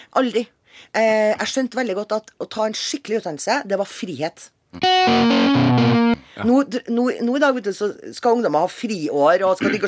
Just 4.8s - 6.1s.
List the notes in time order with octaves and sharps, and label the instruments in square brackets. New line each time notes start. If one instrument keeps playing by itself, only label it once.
[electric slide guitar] F#4
A#3
C#4
B2
A#3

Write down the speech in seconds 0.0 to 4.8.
Aldri. Eh, jeg skjønte veldig godt at å ta en skikkelig utdannelse, det var frihet.